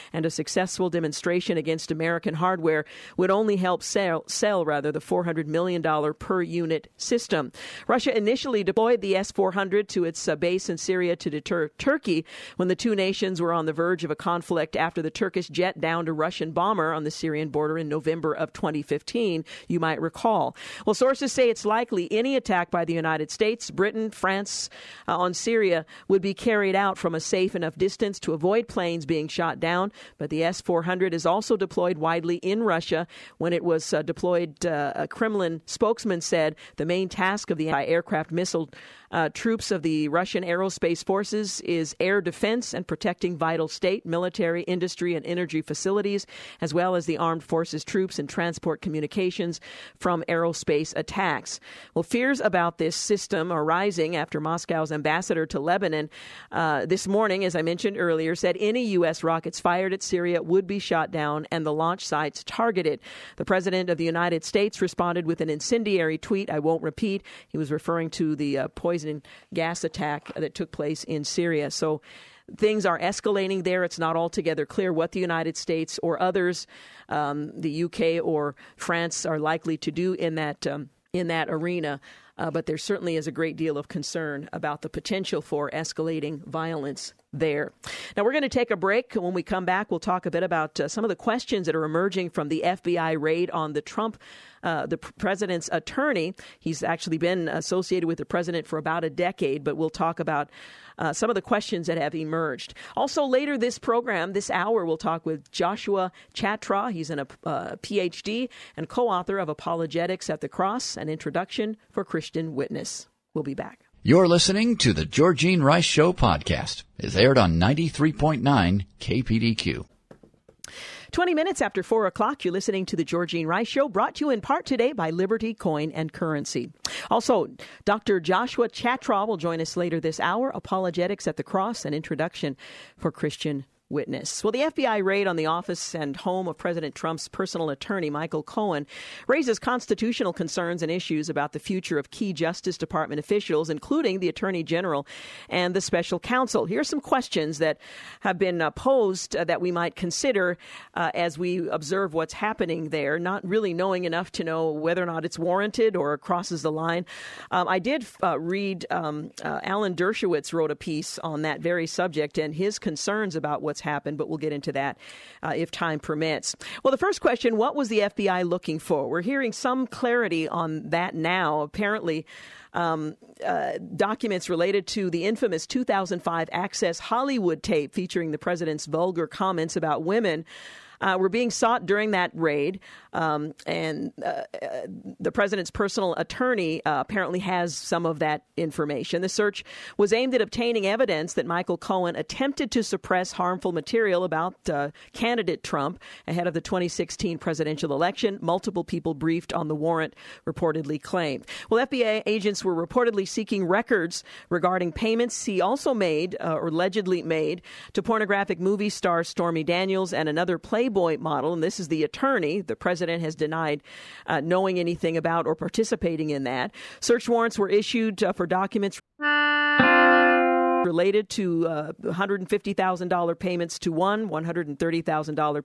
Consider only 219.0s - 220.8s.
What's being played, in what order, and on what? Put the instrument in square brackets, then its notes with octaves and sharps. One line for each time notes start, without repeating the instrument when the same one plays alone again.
[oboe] D4
[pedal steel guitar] C4 F4